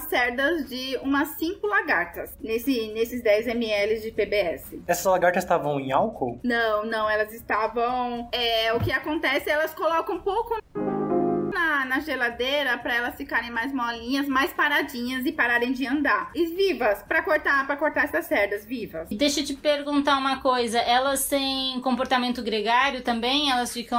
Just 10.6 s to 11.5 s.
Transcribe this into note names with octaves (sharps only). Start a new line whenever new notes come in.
D#3 G#3 C4 G#4
G4
G4
D#3 G#3 C4 F4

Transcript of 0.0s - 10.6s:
cerdas de umas 5 lagartas nesse, nesses 10 ml de PBS. Essas lagartas estavam em álcool? Não, não, elas estavam. É, o que acontece, elas colocam um pouco